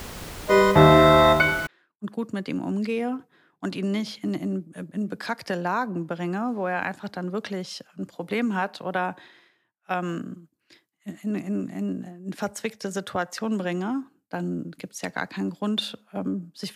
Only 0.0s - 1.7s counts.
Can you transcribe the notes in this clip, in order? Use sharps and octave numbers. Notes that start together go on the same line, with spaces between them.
G3 B4 D#5 C6
D#2 C5 E5
F#6 C#7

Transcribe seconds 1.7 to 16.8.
und gut mit ihm umgehe und ihn nicht in, in, in bekackte Lagen bringe, wo er einfach dann wirklich ein Problem hat oder ähm, in, in, in, verzwickte Situationen bringe, dann gibt es ja gar keinen Grund, ähm, sich